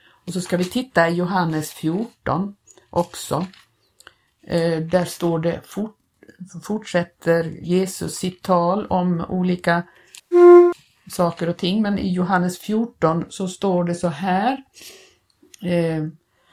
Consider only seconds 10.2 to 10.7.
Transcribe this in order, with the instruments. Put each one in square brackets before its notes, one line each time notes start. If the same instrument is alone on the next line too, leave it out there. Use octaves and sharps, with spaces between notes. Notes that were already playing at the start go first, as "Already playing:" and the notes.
[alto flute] F4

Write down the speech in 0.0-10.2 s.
Och så ska vi titta i Johannes 14 också. Eh, där står det, fortsätter Jesus sitt tal om olika